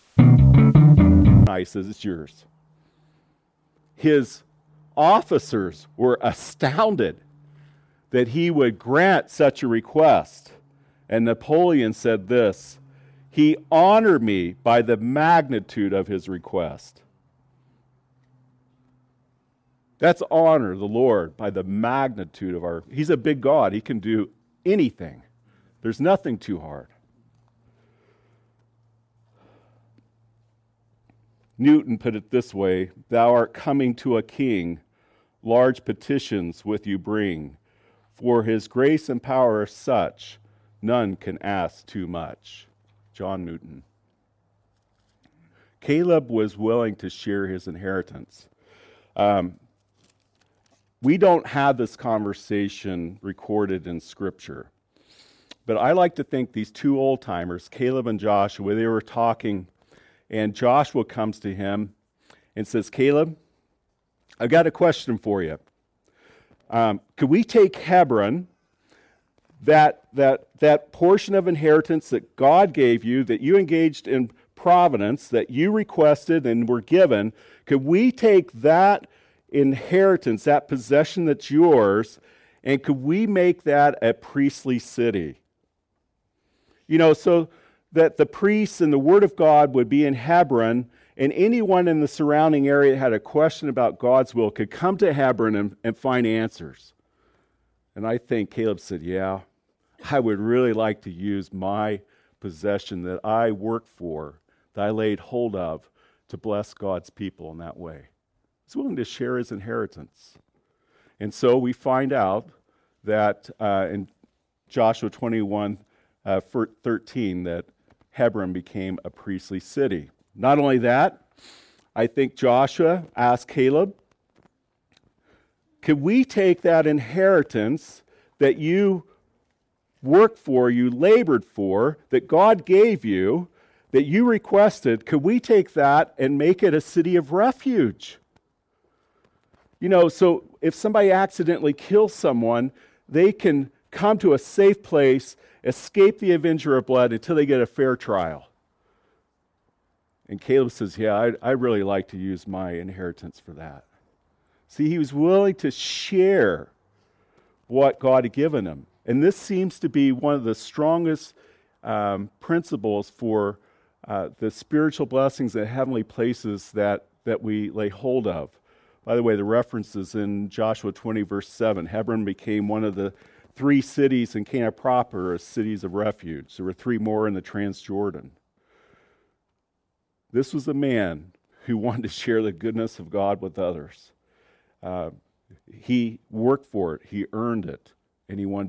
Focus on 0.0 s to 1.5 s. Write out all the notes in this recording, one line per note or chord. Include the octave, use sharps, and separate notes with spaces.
B2 D#3 A#3
C2
C#3 A3
D3 E3
E2 G3 D4
A#1 G2 C3